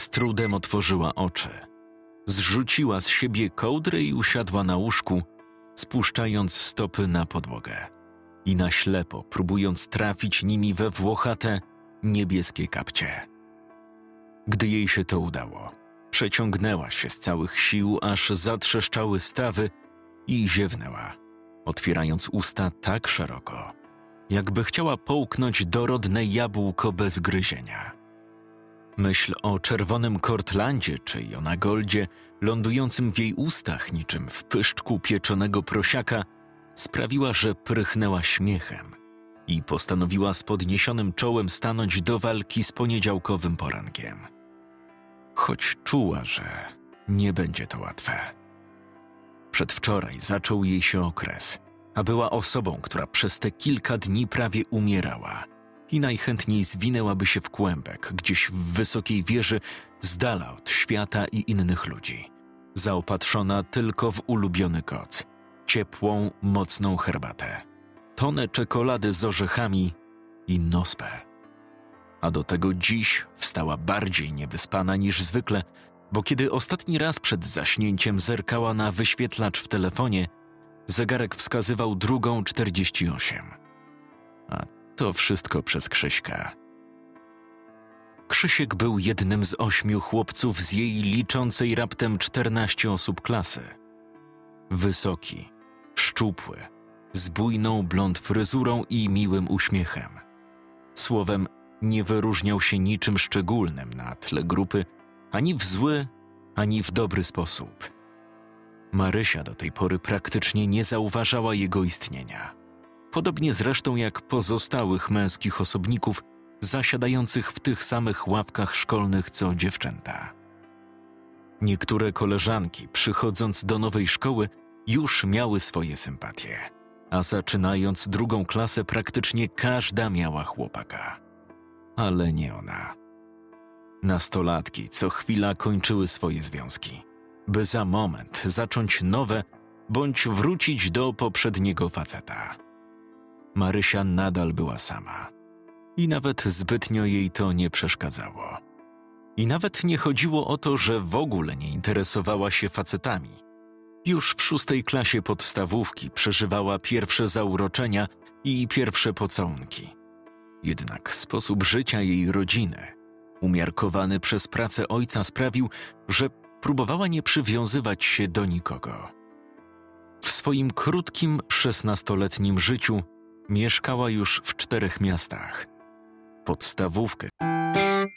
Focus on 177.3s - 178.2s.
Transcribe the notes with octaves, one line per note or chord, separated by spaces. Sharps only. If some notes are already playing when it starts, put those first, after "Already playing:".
E3 G5
G3 C7 D7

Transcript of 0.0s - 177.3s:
z trudem otworzyła oczy. Zrzuciła z siebie kołdrę i usiadła na łóżku, spuszczając stopy na podłogę i na ślepo próbując trafić nimi we włochate, niebieskie kapcie. Gdy jej się to udało, przeciągnęła się z całych sił, aż zatrzeszczały stawy i ziewnęła, otwierając usta tak szeroko, jakby chciała połknąć dorodne jabłko bez gryzienia. Myśl o czerwonym Kortlandzie czy Jonagoldzie lądującym w jej ustach niczym w pyszczku pieczonego prosiaka sprawiła, że prychnęła śmiechem i postanowiła z podniesionym czołem stanąć do walki z poniedziałkowym porankiem. Choć czuła, że nie będzie to łatwe. Przedwczoraj zaczął jej się okres, a była osobą, która przez te kilka dni prawie umierała– i najchętniej zwinęłaby się w kłębek gdzieś w wysokiej wieży, z dala od świata i innych ludzi, zaopatrzona tylko w ulubiony koc, ciepłą, mocną herbatę, tonę czekolady z orzechami i nospę. A do tego dziś wstała bardziej niewyspana niż zwykle, bo kiedy ostatni raz przed zaśnięciem zerkała na wyświetlacz w telefonie, zegarek wskazywał drugą czterdzieści osiem. A to wszystko przez Krzyśka. Krzysiek był jednym z ośmiu chłopców z jej liczącej raptem czternaście osób klasy. Wysoki, szczupły, z bujną blond fryzurą i miłym uśmiechem. Słowem, nie wyróżniał się niczym szczególnym na tle grupy, ani w zły, ani w dobry sposób. Marysia do tej pory praktycznie nie zauważała jego istnienia podobnie zresztą jak pozostałych męskich osobników zasiadających w tych samych ławkach szkolnych co dziewczęta. Niektóre koleżanki, przychodząc do nowej szkoły, już miały swoje sympatie, a zaczynając drugą klasę, praktycznie każda miała chłopaka. Ale nie ona. Nastolatki co chwila kończyły swoje związki, by za moment zacząć nowe bądź wrócić do poprzedniego faceta. Marysia nadal była sama. I nawet zbytnio jej to nie przeszkadzało. I nawet nie chodziło o to, że w ogóle nie interesowała się facetami. Już w szóstej klasie podstawówki przeżywała pierwsze zauroczenia i pierwsze pocałunki. Jednak sposób życia jej rodziny, umiarkowany przez pracę ojca, sprawił, że próbowała nie przywiązywać się do nikogo. W swoim krótkim, szesnastoletnim życiu Mieszkała już w czterech miastach. Podstawówkę